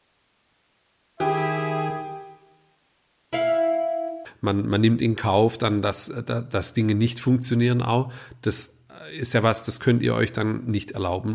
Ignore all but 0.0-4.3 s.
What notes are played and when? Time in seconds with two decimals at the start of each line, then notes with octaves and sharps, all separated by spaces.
1.20 D#3 E4 G4 G#4 E5
3.33 E4 F5